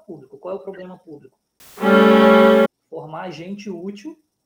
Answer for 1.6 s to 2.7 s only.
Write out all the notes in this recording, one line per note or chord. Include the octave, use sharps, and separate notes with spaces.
G3 A3 C#4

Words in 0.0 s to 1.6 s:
público. Qual é o problema público?